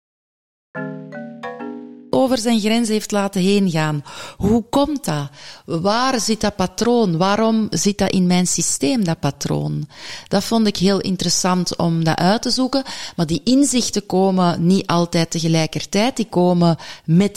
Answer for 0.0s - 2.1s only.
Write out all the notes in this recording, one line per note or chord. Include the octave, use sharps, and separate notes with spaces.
D#3 G3 C4 G#4
A#3 D5
B4 C#5 F5 G5 B5 C#6
B3 D4 G#4